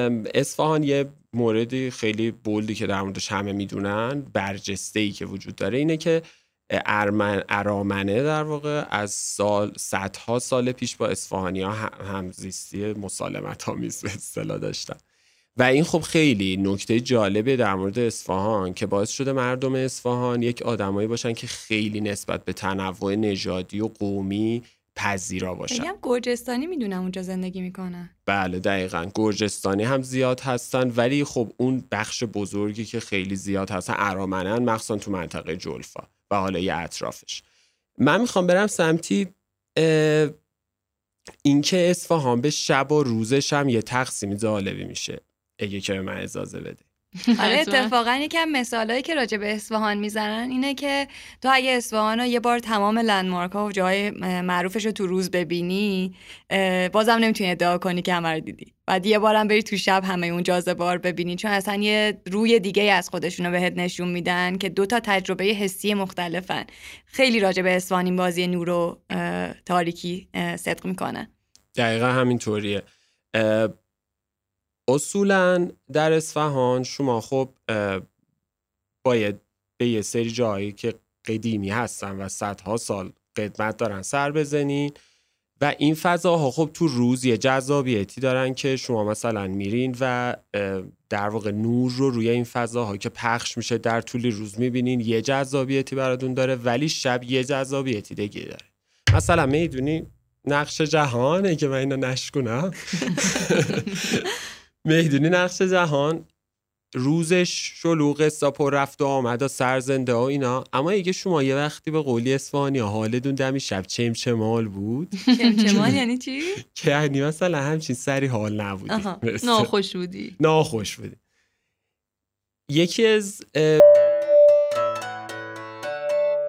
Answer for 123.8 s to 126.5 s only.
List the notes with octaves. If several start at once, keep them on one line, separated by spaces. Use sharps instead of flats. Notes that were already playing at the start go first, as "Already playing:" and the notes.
Already playing: A2 D5
E3
D4
D4
D5
A2 E5
A5
E3 F#5
A2 F#5
A3
D3 F#5
A3 A5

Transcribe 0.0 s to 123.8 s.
اصفهان یه موردی خیلی بولدی که در موردش همه می‌دونن برجسته ای که وجود داره اینه که ارمن ارامنه در واقع از سال صدها سال پیش با اصفهانی ها همزیستی مسالمت آمیز به اصطلاح داشتن. و این خب خیلی نکته جالبه در مورد اصفهان که باعث شده مردم اصفهان یک آدمایی باشن که خیلی نسبت به تنوع نژادی و قومی پذیرا باشن. هم گرجستانی می‌دونم اونجا زندگی می‌کنن. بله دقیقا. گرجستانی هم زیاد هستن ولی خب اون بخش بزرگی که خیلی زیاد هستن ارامنن مخصوصا تو منطقه جلفا و حالا یه اطرافش. من می‌خوام برم سمتی اینکه اصفهان به شب و روزش هم یه تقسیمی جالبی میشه. اگه که به من اجازه بده. آره اتفاقا یکم مثالایی که راجع به اصفهان می‌زنن اینه که تو اگه اصفهان رو یه بار تمام لندمارک ها و جاهای معروفش رو تو روز ببینی بازم نمی‌تونی ادعا کنی که همه رو دیدی. بعد یه بارم بری تو شب همه اون جاذبه ببینی چون اصلا یه روی دیگه از خودشونو بهت نشون میدن که دو تا تجربه حسی مختلفن. خیلی راجع به اصفهان این بازی نور و تاریکی صدق می‌کنه دقیقا همینطوریه. اصولا در اصفهان شما خب باید به یه سری جایی که قدیمی هستن و صدها سال قدمت دارن سر بزنین و این فضاها خب تو روز یه جذابیتی دارن که شما مثلا میرین و در واقع نور رو روی این فضاها که پخش میشه در طول روز می‌بینین یه جذابیتی براتون داره ولی شب یه جذابیتی دیگه داره. مثلا می‌دونی نقش جهانه که من اینو نشکنم. می‌دونی نقش جهان روزش شلوغ پر رفت و آمد و سرزنده و اینا. اما اگه شما یه وقتی به قولی اسفانی حالتون دمی شب چمچمال بود. چمچمال یعنی چی؟ که یعنی مثلا همچین سری حال نبودی. ناخوش بودی. ناخوش بودی. یکی از